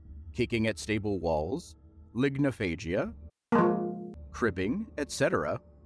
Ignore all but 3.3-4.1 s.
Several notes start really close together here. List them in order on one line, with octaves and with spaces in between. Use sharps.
A#3 G#3 F3